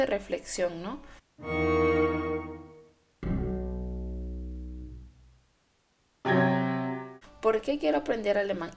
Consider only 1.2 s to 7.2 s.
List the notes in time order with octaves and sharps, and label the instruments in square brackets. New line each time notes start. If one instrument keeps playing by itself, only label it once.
[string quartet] E2 D#3 A#3 C#6
[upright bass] B1 B2
[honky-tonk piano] C3 F#3 G5 G#6 A#6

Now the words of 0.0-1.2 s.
reflexión, ¿no?